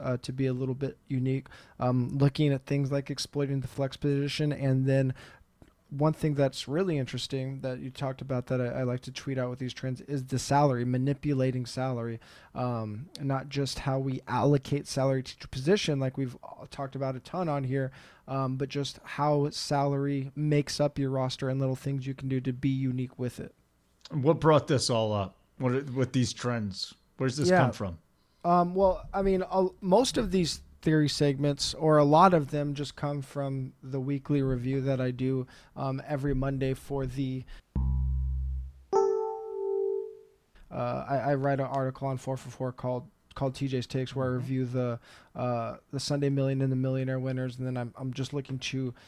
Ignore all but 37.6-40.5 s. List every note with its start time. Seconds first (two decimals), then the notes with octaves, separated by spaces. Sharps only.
37.76 C2
38.93 G4 A4